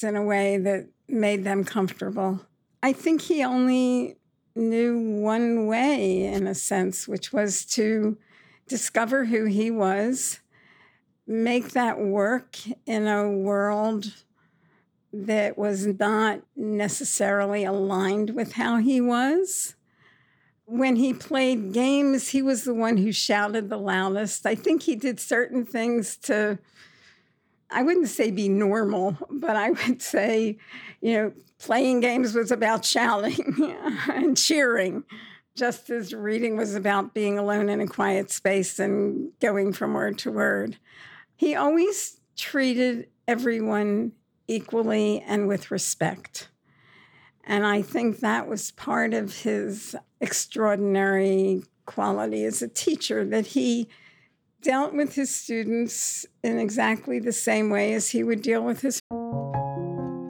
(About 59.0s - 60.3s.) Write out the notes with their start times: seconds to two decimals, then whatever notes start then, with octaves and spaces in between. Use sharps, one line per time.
59.11 A#3
59.32 C#3
59.54 C#3 G#5
59.76 F3
59.98 C4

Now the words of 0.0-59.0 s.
in a way that made them comfortable. I think he only knew one way, in a sense, which was to discover who he was, make that work in a world that was not necessarily aligned with how he was. When he played games, he was the one who shouted the loudest. I think he did certain things to I wouldn't say be normal, but I would say, you know, playing games was about shouting and cheering, just as reading was about being alone in a quiet space and going from word to word. He always treated everyone equally and with respect. And I think that was part of his extraordinary quality as a teacher that he dealt with his students in exactly the same way as he would deal with his